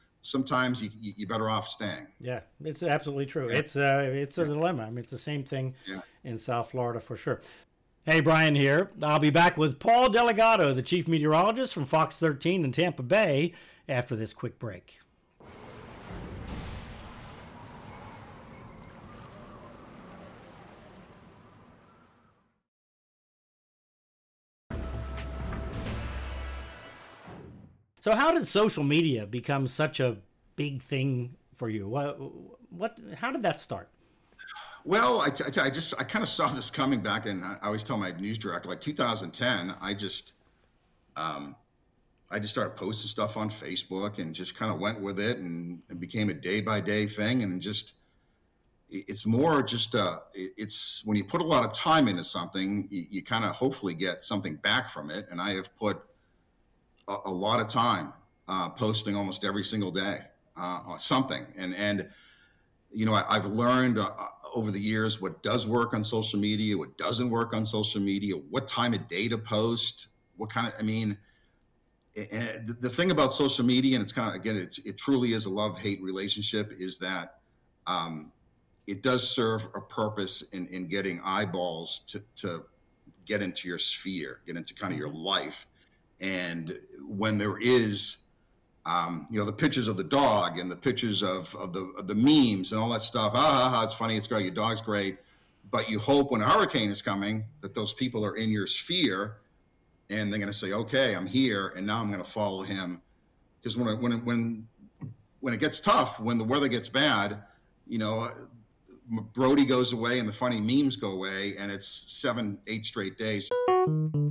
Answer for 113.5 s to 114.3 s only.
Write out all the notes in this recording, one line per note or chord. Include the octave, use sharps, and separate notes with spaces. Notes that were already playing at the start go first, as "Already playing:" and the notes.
B4
F#4
D#3
D3